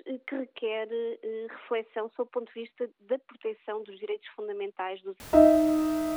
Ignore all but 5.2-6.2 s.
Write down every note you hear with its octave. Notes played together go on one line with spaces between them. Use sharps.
D#4 D#5 E5